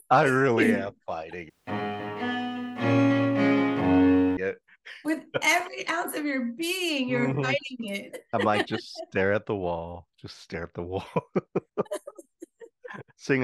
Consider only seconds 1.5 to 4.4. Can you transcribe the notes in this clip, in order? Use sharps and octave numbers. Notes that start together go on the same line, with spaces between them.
G#2
B3
A#2 G3 C#4
F3 G#3 C#4
F#2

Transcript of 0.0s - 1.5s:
I see really you. am fighting